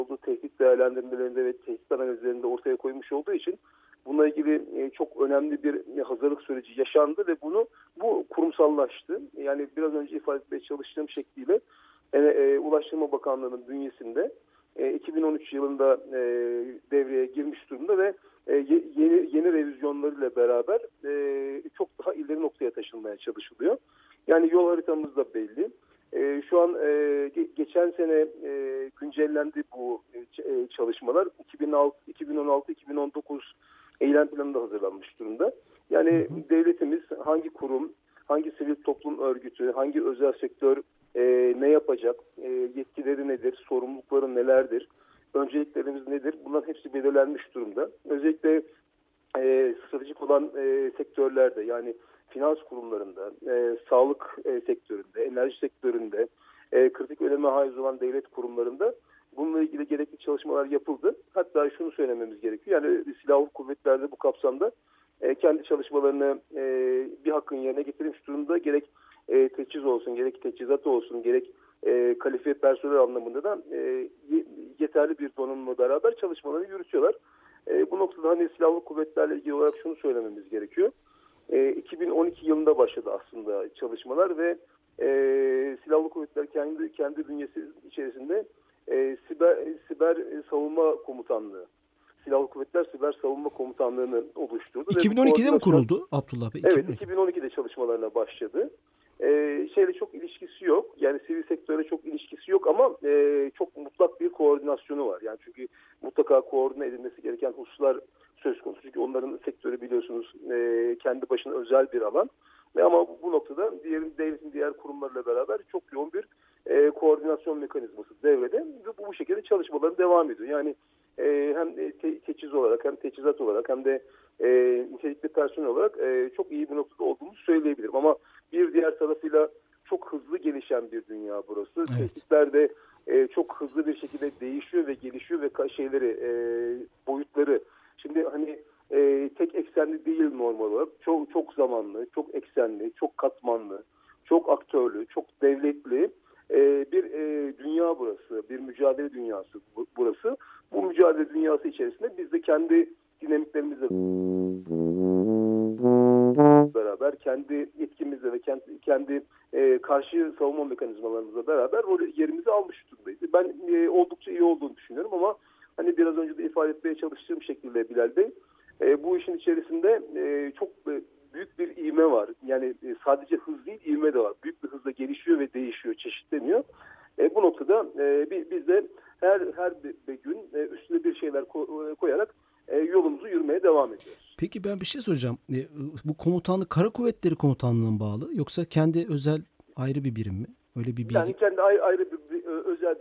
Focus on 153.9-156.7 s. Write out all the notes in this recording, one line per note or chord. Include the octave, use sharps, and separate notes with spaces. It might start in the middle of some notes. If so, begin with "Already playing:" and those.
Already playing: F#2
E2
F#2
A2
B2
D3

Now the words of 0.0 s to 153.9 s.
olduğu tehdit değerlendirmelerinde ve tehdit analizlerinde ortaya koymuş olduğu için bununla ilgili e, çok önemli bir hazırlık süreci yaşandı ve bunu bu kurumsallaştı. Yani biraz önce ifade etmeye çalıştığım şekliyle e, e, Ulaştırma Bakanlığı'nın bünyesinde e, 2013 yılında e, devreye girmiş durumda ve e, yeni, yeni revizyonlarıyla beraber e, çok daha ileri noktaya taşınmaya çalışılıyor. Yani yol haritamız da belli. E, şu an e, geçen sene e, güncellendi bu e, çalışmalar. 2016-2019 eylem planı da hazırlanmış durumda. Yani hı hı. devletimiz hangi kurum, hangi sivil toplum örgütü, hangi özel sektör e, ne yapacak, e, yetkileri nedir, sorumlulukları nelerdir, önceliklerimiz nedir? Bunların hepsi belirlenmiş durumda. Özellikle e, stratejik olan e, sektörlerde yani finans kurumlarında, e, sağlık e, sektöründe, enerji sektöründe, e, kritik öneme haiz olan devlet kurumlarında Bununla ilgili gerekli çalışmalar yapıldı. Hatta şunu söylememiz gerekiyor. Yani silahlı kuvvetlerde bu kapsamda e, kendi çalışmalarını e, bir hakkın yerine getirmiş durumda. Gerek e, teçhiz olsun, gerek teçhizat olsun, gerek e, kalifiye personel anlamında da e, yeterli bir donanımla beraber çalışmaları yürütüyorlar. E, bu noktada hani silahlı kuvvetlerle ilgili olarak şunu söylememiz gerekiyor. E, 2012 yılında başladı aslında çalışmalar ve e, silahlı kuvvetler kendi kendi bünyesi içerisinde e, siber siber savunma komutanlığı Silahlı Kuvvetler Siber Savunma Komutanlığı'nı oluşturdu. 2012'de mi kuruldu Abdullah Bey? Evet 2012'de çalışmalarına başladı. Ee, şeyle çok ilişkisi yok. Yani sivil sektöre çok ilişkisi yok ama e, çok mutlak bir koordinasyonu var. Yani çünkü mutlaka koordine edilmesi gereken hususlar söz konusu. Çünkü onların sektörü biliyorsunuz e, kendi başına özel bir alan. Ve ama bu noktada diğer devletin diğer kurumlarıyla beraber çok yoğun bir e, koordinasyon mekanizması devrede ve bu, şekilde çalışmaları devam ediyor. Yani e, hem te, teçhiz olarak hem teçhizat olarak hem de e, nitelikli personel olarak e, çok iyi bir noktada olduğumuzu söyleyebilirim. Ama bir diğer tarafıyla çok hızlı gelişen bir dünya burası. Evet. Tehditler de e, çok hızlı bir şekilde değişiyor ve gelişiyor ve şeyleri e, boyutları. Şimdi hani e, tek eksenli değil normal olarak. Çok çok zamanlı, çok eksenli, çok katmanlı, çok aktörlü, çok devletli e, bir e, dünya burası, bir mücadele dünyası burası. Bu mücadele dünyası içerisinde biz de kendi dinamiklerimizle